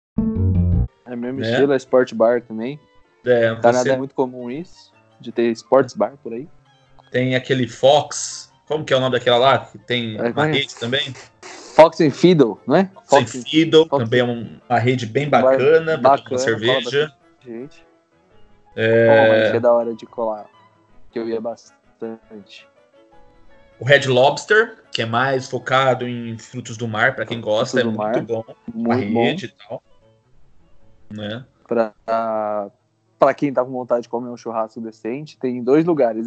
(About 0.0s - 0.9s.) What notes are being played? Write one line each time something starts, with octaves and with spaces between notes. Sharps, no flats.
A3
F#2
F2
A#1